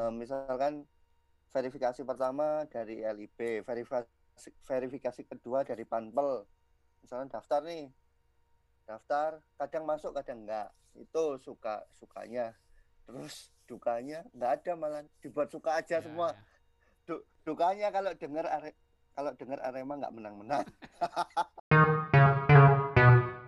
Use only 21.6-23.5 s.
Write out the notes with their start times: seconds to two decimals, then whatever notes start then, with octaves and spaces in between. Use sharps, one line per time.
21.71 D#3
22.14 C#3
22.49 D3
22.55 C#3
22.96 B2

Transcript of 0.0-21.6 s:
Eh, misalkan verifikasi pertama dari LIB verifikasi verifikasi kedua dari Panpel misalkan daftar nih daftar kadang masuk kadang enggak itu suka sukanya terus dukanya nggak ada malah dibuat suka aja Ya, semua ya. Du- dukanya kalau dengar are kalau dengar Arema nggak menang-menang